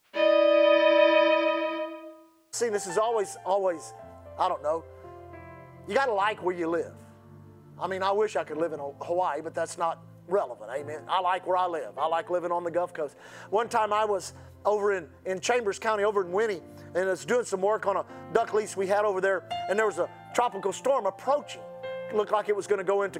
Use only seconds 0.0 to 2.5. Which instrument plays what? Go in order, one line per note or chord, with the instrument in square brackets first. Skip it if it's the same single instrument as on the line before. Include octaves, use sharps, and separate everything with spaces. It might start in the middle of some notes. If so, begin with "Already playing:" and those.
[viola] E4 D#5 [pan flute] D5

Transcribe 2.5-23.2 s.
seen this is always, always, I don't know, you got to like where you live. I mean, I wish I could live in Hawaii, but that's not relevant. Amen. I like where I live. I like living on the Gulf Coast. One time I was over in, in Chambers County, over in Winnie, and I was doing some work on a duck lease we had over there, and there was a tropical storm approaching. It looked like it was going to go into